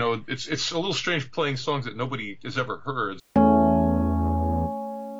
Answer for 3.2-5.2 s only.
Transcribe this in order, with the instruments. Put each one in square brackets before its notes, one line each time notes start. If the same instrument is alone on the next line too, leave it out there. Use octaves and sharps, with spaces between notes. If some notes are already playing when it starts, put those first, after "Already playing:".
[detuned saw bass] E2 [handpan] A3 [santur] C#4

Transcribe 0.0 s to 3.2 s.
know, it's it's a little strange playing songs that nobody has ever heard.